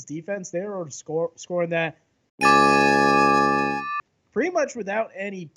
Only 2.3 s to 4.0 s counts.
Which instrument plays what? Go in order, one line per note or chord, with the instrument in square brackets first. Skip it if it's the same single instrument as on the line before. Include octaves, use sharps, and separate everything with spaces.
[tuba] C#2 [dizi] G#5 [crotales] D6 A6 D#7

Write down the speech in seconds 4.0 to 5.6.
pretty much without any